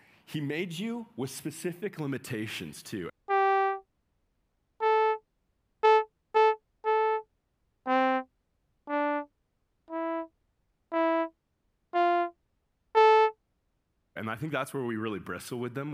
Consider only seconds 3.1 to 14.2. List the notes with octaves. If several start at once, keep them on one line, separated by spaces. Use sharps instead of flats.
G4
A4
A4
A4
A4
C4
D4
E4
E4
F4
A4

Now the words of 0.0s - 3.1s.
he made you with specific limitations too.